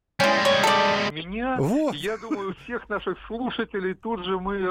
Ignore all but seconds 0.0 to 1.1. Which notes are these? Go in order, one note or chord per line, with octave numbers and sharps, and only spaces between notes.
E3 G3 G#3 C#4
C#5
A4 D5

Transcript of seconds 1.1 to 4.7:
меня. Вот. Я думаю, у всех наших слушателей тут же мы